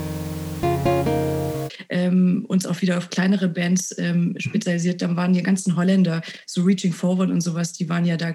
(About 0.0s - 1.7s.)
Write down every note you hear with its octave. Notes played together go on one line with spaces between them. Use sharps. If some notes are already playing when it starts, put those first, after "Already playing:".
Already playing: F2 D#3
F2 C#3 F4
C#4 F4
A#3 D#4
C#3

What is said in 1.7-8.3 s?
ähm, uns auch wieder auf kleinere Bands ähm, spezialisiert. Dann waren die ganzen Holländer, so Reaching Forward und sowas, die waren ja da mhm.